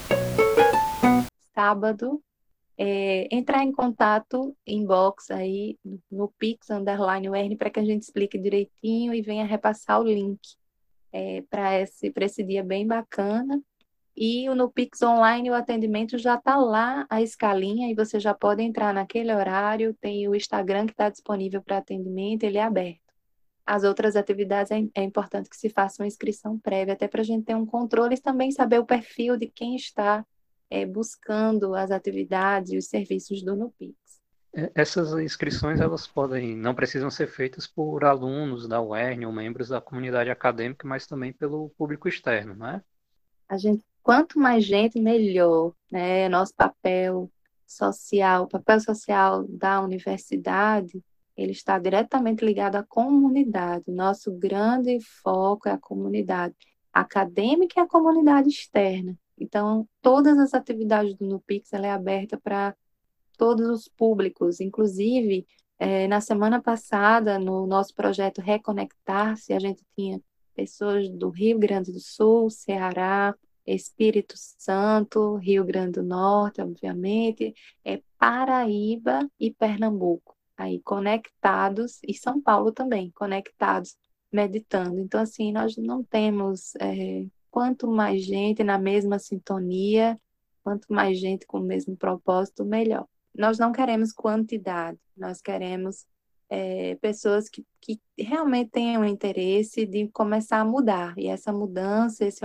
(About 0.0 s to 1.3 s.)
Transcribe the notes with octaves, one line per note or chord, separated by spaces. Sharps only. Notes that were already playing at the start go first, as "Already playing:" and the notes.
B1 C#5
A4 C#5
A#4 B4 C#5 G#5
A5
B1 B3 F#5